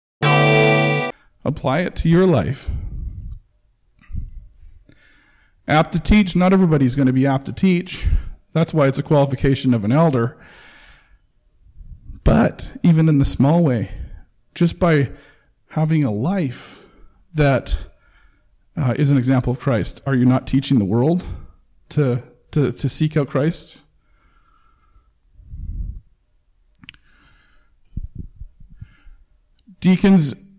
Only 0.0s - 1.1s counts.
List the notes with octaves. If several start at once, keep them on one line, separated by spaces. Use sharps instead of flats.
A2 D3 B3 G4